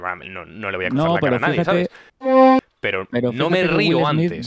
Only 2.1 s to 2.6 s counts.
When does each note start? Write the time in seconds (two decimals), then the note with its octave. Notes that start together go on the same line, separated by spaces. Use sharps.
2.26 C4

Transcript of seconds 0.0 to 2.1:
No, no le voy a cruzar No, la cara a nadie, fíjate- ¿sabes?